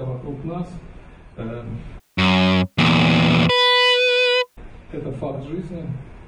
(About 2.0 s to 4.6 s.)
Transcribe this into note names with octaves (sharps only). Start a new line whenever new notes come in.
F#2
E2 A#2
B4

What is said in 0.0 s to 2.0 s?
вокруг нас, э,